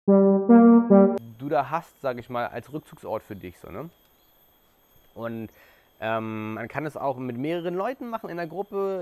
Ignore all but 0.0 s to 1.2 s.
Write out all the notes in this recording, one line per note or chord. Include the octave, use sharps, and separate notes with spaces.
G3
A#3
G3